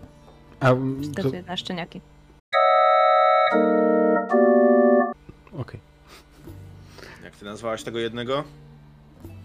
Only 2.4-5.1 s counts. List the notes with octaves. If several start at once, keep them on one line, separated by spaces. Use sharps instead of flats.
C#5 D#5 E5 F#5 D#6 E6
G3 A#3 D#4 A4 A#4 D#5
A#3 B3 F#4 G4 D5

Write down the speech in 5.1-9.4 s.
okej. Jak ty nazwałaś tego jednego?